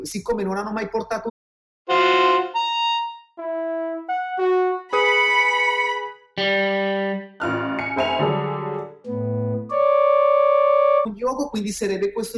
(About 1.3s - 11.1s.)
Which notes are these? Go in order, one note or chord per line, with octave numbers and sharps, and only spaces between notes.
F4 F#4 C5
A#5
E4
F#5
F#4
G#4 B4 B5 D#6 C#7
G3
A1 F4 F6 F#6
G#5 C#7
F1 C5 E5 G#5 C#7 F7
D3 F#3 G3 G#4 A4
A2 B3
C#5 D5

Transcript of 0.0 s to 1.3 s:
siccome non hanno mai portato